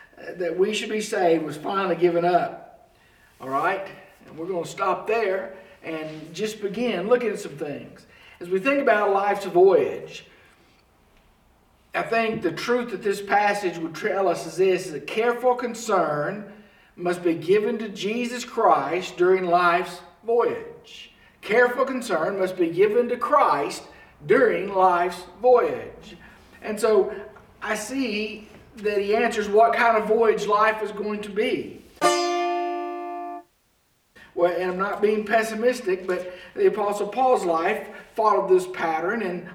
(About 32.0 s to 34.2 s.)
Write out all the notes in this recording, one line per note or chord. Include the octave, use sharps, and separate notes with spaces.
D4 F4 D5